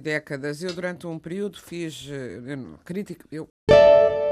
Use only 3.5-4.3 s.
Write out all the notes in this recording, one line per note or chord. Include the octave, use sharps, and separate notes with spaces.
A4 D5 E5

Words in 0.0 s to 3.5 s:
décadas, eu durante um período fiz uh, crítica, eu,